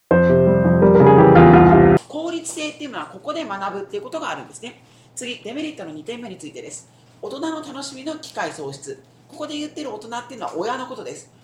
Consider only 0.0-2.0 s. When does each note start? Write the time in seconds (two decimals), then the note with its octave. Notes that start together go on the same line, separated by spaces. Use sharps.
0.11 F2 C5
0.29 C3
0.47 G3
0.65 F2
0.82 G3 A#4
0.95 A#4
1.00 C#3
1.06 G#4
1.18 E3 G4
1.35 E2 F4
1.53 C2 F4
1.71 C3 F4